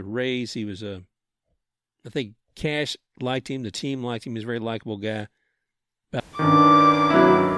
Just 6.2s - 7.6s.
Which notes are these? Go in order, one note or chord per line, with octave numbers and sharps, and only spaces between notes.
G2 D#3 C#4 D4 D6
F#3 E4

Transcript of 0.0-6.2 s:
Rays, he was a, I think Cash liked him, the team liked him, he's a very likable guy. But